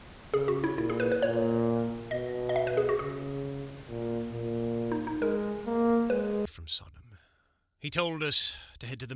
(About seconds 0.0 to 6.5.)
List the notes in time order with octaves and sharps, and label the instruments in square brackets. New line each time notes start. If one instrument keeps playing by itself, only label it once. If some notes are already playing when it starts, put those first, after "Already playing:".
[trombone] C#3 [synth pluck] G#4
[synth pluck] F#4
E4
[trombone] A#2 [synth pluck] E4
[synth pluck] G#4
B4
B4
[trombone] A#2 [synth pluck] C#5
[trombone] B2 [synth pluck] D#5
[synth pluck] D#5
E5
B4
G#4
F#4
[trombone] C#3 [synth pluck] G#4
[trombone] A#2
A#2
[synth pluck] D#4
D#4
[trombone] G#3 [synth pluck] A#4
[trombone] A#3
[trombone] G#3 [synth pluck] B4